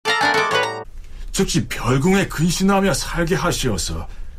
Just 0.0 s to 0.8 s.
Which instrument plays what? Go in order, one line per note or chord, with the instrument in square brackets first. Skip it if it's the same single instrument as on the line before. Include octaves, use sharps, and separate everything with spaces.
[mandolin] A4 A5 A#5 [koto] D5 F5
[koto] A3 B3 A#4 [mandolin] D4 G#5
[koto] G#3 F#4 [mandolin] A4 D6
[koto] A2 G3 F#4 [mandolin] B4 C#5
[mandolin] A#5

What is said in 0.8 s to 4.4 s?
즉시 별궁에 근신하며 살게 하시어서